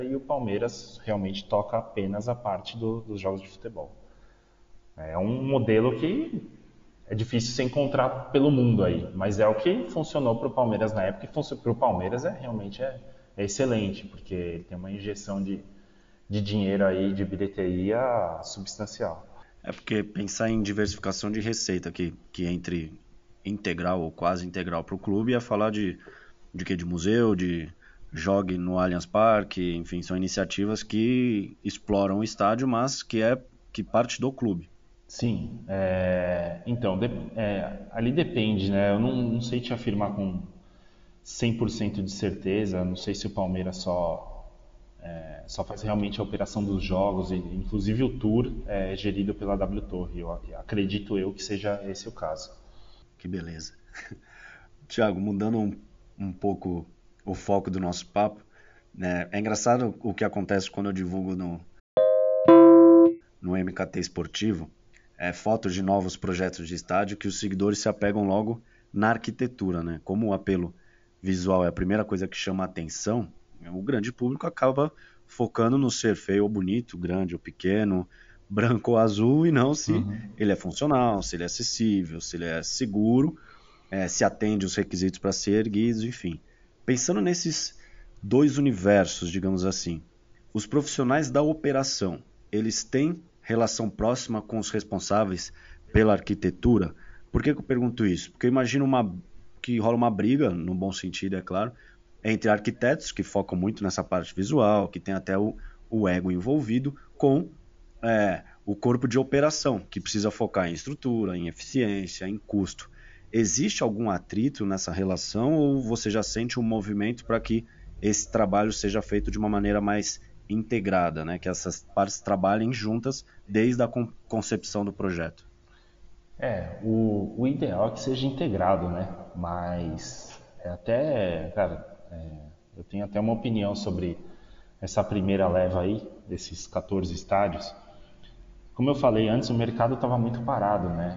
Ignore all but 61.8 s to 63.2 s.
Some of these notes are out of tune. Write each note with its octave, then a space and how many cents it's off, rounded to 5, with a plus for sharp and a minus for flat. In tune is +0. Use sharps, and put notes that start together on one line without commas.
C5 +0 D#5 +0
E4 +25 C5 +0